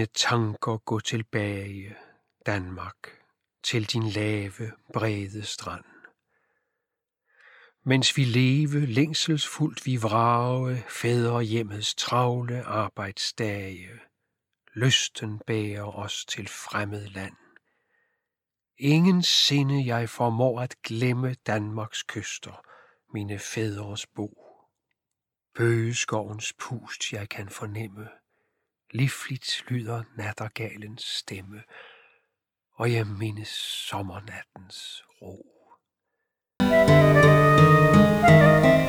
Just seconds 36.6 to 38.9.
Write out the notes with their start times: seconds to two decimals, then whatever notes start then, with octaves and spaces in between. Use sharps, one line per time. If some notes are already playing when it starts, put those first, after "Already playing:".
Already playing: G3 B3
36.70 E5
36.88 D3 E5
37.01 D#5
37.14 D5
37.23 D3 D#5
37.58 D#3
37.93 G#3
38.23 F5
38.28 D#3 E5
38.41 D5
38.46 D#5
38.62 C4 E5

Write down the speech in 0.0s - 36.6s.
tanker gå tilbage, Danmark, til din lave, brede strand. Mens vi leve længselsfuldt vi vrage, fædre hjemmets travle arbejdsdage. Lysten bærer os til fremmed land. Ingen sinde jeg formår at glemme Danmarks kyster, mine fædres bo. Bøgeskovens pust jeg kan fornemme, livligt lyder nattergalens stemme, og jeg mindes sommernattens ro.